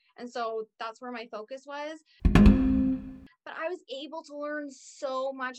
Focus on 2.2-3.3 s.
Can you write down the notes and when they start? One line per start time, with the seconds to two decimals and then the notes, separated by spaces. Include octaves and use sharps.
2.25 G#3
2.35 G#3
2.46 C4